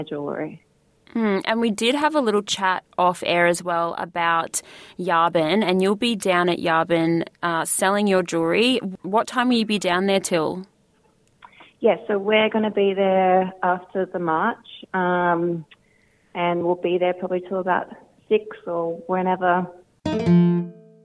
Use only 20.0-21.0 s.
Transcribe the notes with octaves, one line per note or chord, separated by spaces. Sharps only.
D#4
A3
A#3
F3